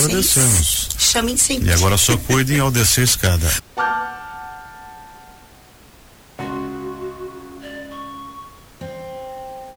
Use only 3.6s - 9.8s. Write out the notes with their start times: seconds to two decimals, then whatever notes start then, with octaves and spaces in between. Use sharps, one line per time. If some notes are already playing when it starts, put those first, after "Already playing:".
3.77 F#5 A5 D6 F6 G6
6.39 C#2 F#4 F#5 C6
7.62 D5
7.91 C#6
8.81 C4